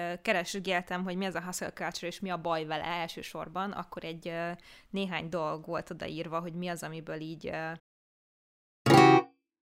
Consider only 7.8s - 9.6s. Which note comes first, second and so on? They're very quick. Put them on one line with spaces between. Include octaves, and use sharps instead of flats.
C#3 E3 G4 F#4